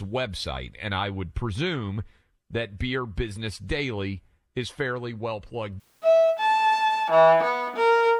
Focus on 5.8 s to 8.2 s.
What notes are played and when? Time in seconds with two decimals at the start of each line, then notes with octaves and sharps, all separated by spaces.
6.03 E5
6.39 A5
7.11 E3
7.42 B3
7.76 A#4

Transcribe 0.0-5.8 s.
website. And I would presume that Beer Business Daily is fairly well plugged